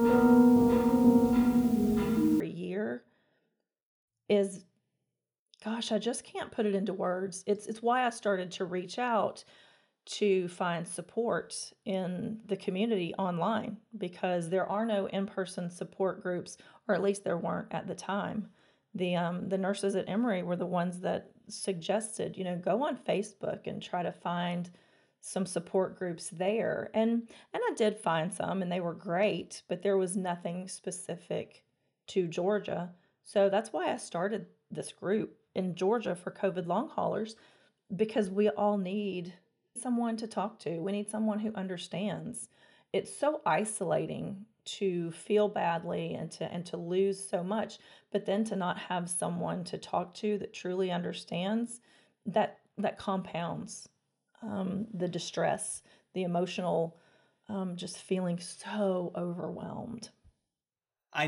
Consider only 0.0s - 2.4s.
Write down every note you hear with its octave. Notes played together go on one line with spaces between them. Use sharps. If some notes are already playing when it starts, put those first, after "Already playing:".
Already playing: A#3
B3
B3
A#3
B3
C4
A#3
B3
A#3
A#3
A3
G#3
A3
A#3
D#4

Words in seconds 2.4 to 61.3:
a year is gosh, I just can't put it into words. It's it's why I started to reach out to find support in the community online because there are no in-person support groups, or at least there weren't at the time. The um, the nurses at Emory were the ones that suggested, you know, go on Facebook and try to find some support groups there. And and I did find some and they were great, but there was nothing specific to Georgia. So that's why I started this group in Georgia for COVID long haulers because we all need someone to talk to. We need someone who understands. It's so isolating to feel badly and to and to lose so much, but then to not have someone to talk to that truly understands that that compounds um, the distress, the emotional, um, just feeling so overwhelmed. I